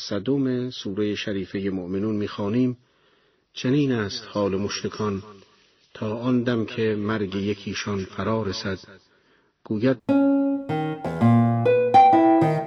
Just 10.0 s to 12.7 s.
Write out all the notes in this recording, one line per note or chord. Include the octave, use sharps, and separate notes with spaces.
C#4
D#3
E2
A#2
B4
G5
E4
D#3